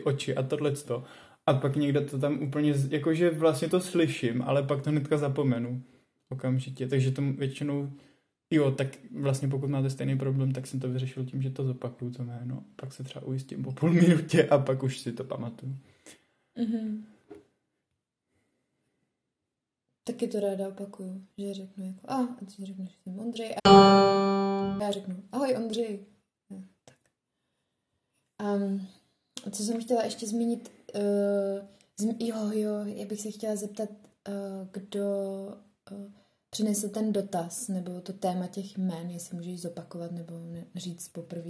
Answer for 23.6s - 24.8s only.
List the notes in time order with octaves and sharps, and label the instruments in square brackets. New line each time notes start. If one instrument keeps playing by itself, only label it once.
[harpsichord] G3